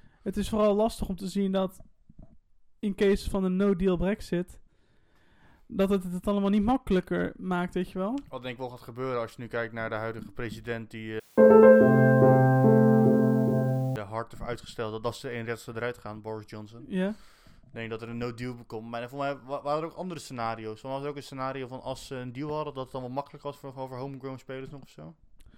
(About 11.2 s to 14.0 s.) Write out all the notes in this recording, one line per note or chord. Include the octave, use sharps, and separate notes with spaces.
A3 C5
A4
C5
C3
C3
A3
C3
C3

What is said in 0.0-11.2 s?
het is vooral lastig om te zien dat in case van een no-deal brexit... dat het het allemaal niet makkelijker maakt, weet je wel? Wat denk ik wel gaat gebeuren als je nu kijkt naar de huidige president die